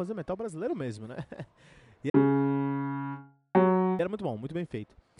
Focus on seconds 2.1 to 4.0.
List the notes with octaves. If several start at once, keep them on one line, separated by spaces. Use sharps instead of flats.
C#3
F#3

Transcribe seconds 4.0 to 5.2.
era muito bom, muito bem feito.